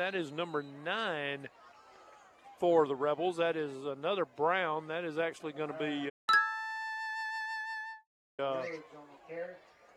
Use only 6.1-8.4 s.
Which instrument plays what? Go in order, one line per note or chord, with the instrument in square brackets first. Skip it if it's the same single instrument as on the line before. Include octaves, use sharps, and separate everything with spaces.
[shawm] A5 [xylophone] E6 G#6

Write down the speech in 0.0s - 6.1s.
That is number nine for the Rebels. That is another Brown. That is actually going to be.